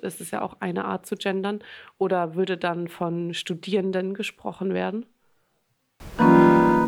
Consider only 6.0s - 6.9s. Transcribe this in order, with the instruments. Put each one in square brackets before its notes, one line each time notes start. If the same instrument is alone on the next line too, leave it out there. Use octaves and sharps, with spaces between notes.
[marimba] E3 F#3 C#4 [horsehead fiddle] G3 F4 [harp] A#3 [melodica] D#4 B4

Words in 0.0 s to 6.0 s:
Es ist ja auch eine Art zu gendern. Oder würde dann von Studierenden gesprochen werden?